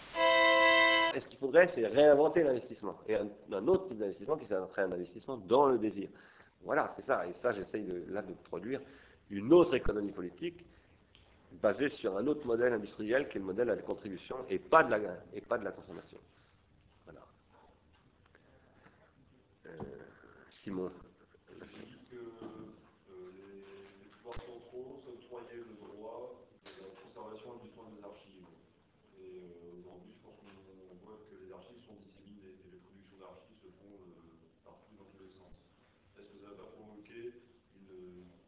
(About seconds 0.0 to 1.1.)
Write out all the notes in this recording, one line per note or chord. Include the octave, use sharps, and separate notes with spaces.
E4 C5